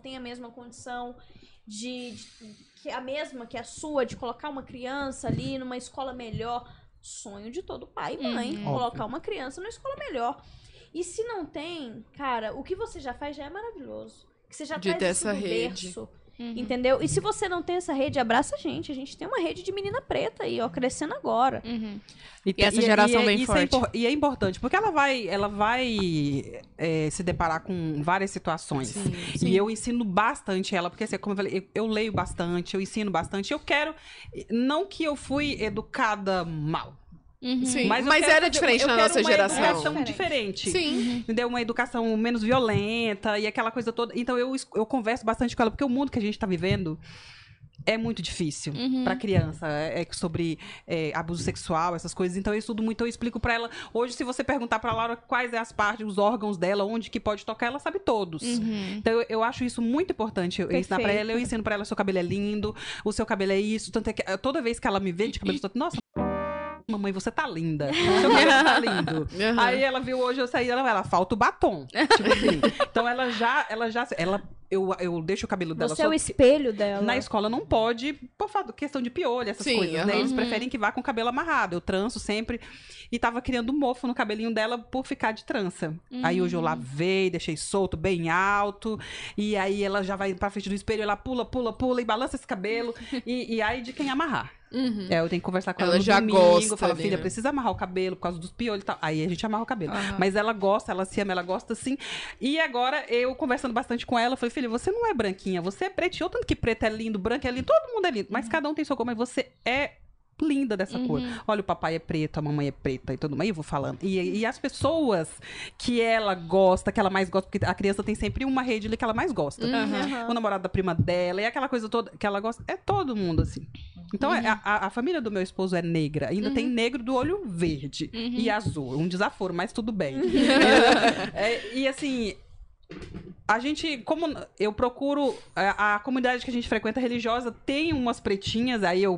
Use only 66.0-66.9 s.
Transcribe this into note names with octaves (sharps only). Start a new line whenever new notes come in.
D#2 G3 B3 D4 D#4 D5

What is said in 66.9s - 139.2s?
mamãe, você tá linda. Seu cabelo tá lindo. Aham. Aí ela viu hoje eu saí, ela, ela falta o batom. Tipo assim. Então ela já, ela já, ela, eu, eu deixo o cabelo dela Você é o solto, espelho dela. na escola não pode, por fa- questão de piolho, essas Sim, coisas, né? Eles preferem que vá com o cabelo amarrado. Eu tranço sempre. E tava criando um mofo no cabelinho dela por ficar de trança. Aí hoje eu lavei, deixei solto, bem alto. E aí ela já vai pra frente do espelho, ela pula, pula, pula e balança esse cabelo. e, e aí de quem amarrar. Uhum. É, eu tenho que conversar com ela, Ela no já domingo. gosta, Fala, né? filha, precisa amarrar o cabelo por causa dos piolhos e tal. Aí a gente amarra o cabelo. Mas ela gosta, ela se ama, ela gosta sim. E agora, eu conversando bastante com ela, falei, filha, você não é branquinha, você é pretinha. Tanto que preto é lindo, branco é lindo, todo mundo é lindo. Mas cada um tem sua cor, mas você é linda dessa cor. Olha, o papai é preto, a mamãe é preta e tudo mais. Aí eu vou falando. E, e as pessoas que ela gosta, que ela mais gosta, porque a criança tem sempre uma rede ali que ela mais gosta. Aham. O namorado da prima dela, e aquela coisa toda que ela gosta. É todo mundo, assim. Então, é- a, a- a família do meu esposo é negra. Ainda tem negro do olho verde e azul. Um desaforo, mas tudo bem. É, e assim. A gente, como eu procuro, a, a comunidade que a gente frequenta religiosa tem umas pretinhas, aí eu